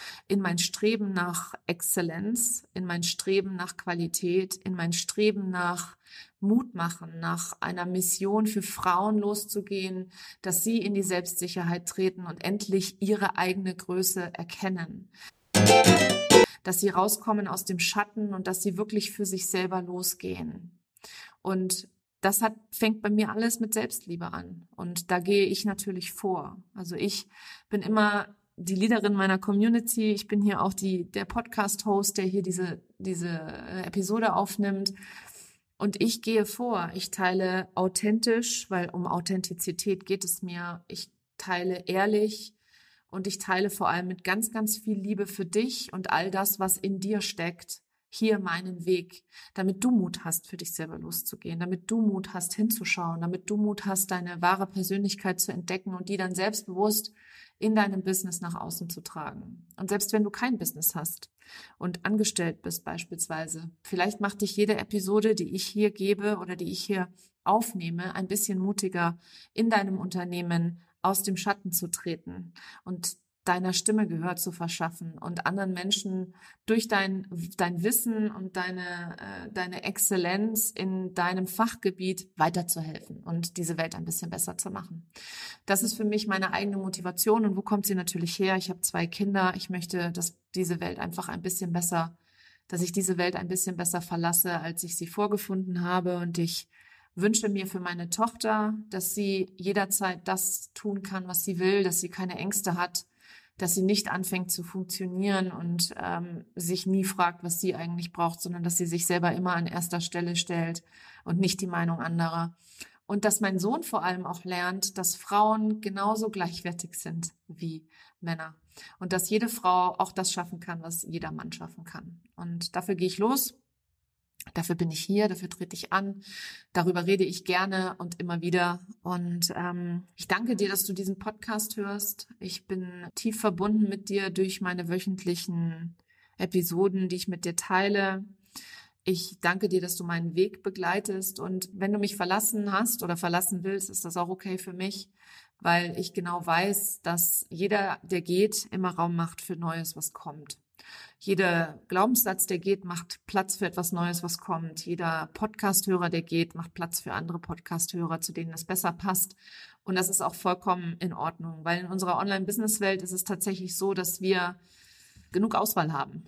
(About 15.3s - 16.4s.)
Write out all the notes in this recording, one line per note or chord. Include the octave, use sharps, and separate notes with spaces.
G#2 F#3 B3
A3 F4 A4 C5 G5
F#2 A#2 F#3 A#3 E4
C4 D#5 E5
D5
A3 E4 F#4 G#4 A#4 B4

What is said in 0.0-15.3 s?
in mein Streben nach Exzellenz, in mein Streben nach Qualität, in mein Streben nach Mut machen, nach einer Mission für Frauen loszugehen, dass sie in die Selbstsicherheit treten und endlich ihre eigene Größe erkennen,